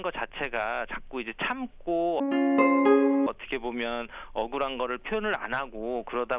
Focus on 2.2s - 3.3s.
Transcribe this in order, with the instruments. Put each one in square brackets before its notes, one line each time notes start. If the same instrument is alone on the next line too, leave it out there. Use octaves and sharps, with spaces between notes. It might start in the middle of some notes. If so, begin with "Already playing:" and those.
Already playing: [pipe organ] C#4
[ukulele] F4
C5
G#4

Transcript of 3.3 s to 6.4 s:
어떻게 보면 억울한 거를 표현을 안 하고 그러다